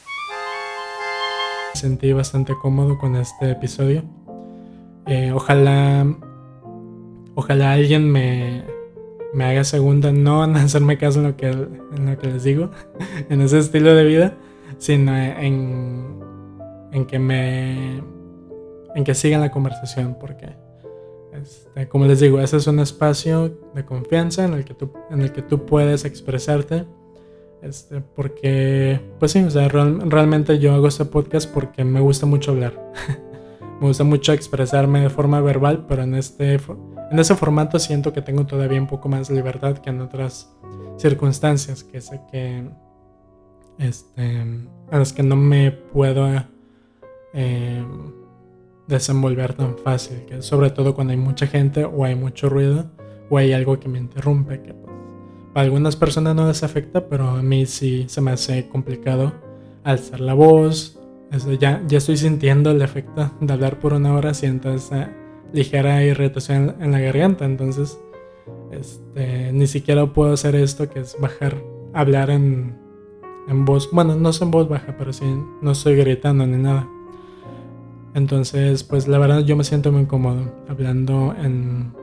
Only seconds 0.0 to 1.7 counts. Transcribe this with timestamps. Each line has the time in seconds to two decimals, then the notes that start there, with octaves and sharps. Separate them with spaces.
0.06 C#6
0.17 D6
0.29 G#4 C5 F5 A5 D#6
0.45 C6
0.52 C#6
0.76 C6
0.97 G#4 C5 F5 A5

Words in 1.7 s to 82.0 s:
sentí bastante cómodo con este episodio. Eh, ojalá, ojalá alguien me, me haga segunda, no en hacerme caso en lo que, en lo que les digo, en ese estilo de vida, sino en, en que me en que sigan la conversación, porque este, como les digo, ese es un espacio de confianza en el que tú, en el que tú puedes expresarte. Este, porque, pues sí, o sea, realmente yo hago este podcast porque me gusta mucho hablar. me gusta mucho expresarme de forma verbal, pero en este en ese formato siento que tengo todavía un poco más libertad que en otras circunstancias, que sé que este, a las que no me puedo eh, desenvolver tan fácil, que sobre todo cuando hay mucha gente o hay mucho ruido o hay algo que me interrumpe, a algunas personas no les afecta, pero a mí sí se me hace complicado alzar la voz. ya, ya estoy sintiendo el efecto de hablar por una hora, siento esa ligera irritación en la garganta, entonces este, ni siquiera puedo hacer esto que es bajar, hablar en, en voz, bueno, no es en voz baja, pero sí, no estoy gritando ni nada. Entonces, pues la verdad yo me siento muy cómodo hablando en,